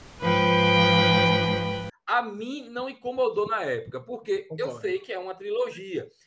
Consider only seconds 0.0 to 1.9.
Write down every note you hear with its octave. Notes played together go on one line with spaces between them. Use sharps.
G#2 F3 B4 G5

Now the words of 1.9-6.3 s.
A mim não incomodou na época, porque Concordo. eu sei que é uma trilogia.